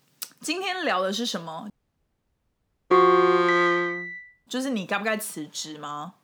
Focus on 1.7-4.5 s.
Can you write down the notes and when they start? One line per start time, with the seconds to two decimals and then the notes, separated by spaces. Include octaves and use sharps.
2.91 F3 F#4
3.49 B6